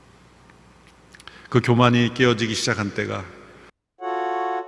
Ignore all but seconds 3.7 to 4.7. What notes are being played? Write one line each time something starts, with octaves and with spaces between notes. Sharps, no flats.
F4 F#4 A4 C#5 F#5